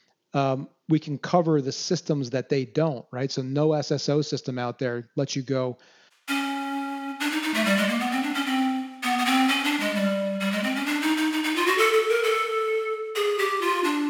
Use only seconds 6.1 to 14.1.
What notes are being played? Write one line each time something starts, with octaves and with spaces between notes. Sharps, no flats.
C#4
D4
D#4
D#4
A3
G3
G#3
A#3
B3
C4
D4
C#4
C4
B3
B3
C4
C#4
D4
G#3
G3
G3
G#3
C4
C#4
D4
D#4
D#4
D#4
D#4
F4
F#4
A4
A4
A#4
A4
G#4
G4
F4
D4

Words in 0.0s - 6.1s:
um, we can cover the systems that they don't, right? So no SSO system out there lets you go